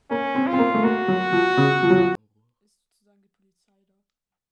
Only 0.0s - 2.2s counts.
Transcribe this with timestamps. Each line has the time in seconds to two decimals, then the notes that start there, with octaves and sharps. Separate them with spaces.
0.10 A#3 C#4
0.35 C4
0.47 F4
0.53 C4
0.59 A#3
0.74 A3
0.83 A#3 F#4
1.08 F#3
1.32 F3
1.57 C#3
1.83 F3
1.90 F#3
1.98 F3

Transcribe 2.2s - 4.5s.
Aurora? Ist sozusagen die Polizei da.